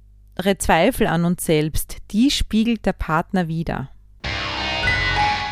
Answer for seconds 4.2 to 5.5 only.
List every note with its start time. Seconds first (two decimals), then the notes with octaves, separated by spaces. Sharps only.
4.24 C2 G2
4.58 D#4 G#4
4.83 F#1 F#6 B6
5.16 G3 F#4 G#5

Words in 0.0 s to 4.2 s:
Zweifel an uns selbst, die spiegelt der Partner wieder.